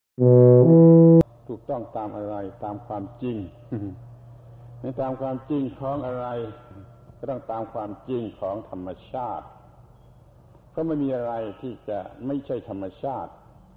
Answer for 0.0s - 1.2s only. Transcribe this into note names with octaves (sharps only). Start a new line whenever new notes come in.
B2
E3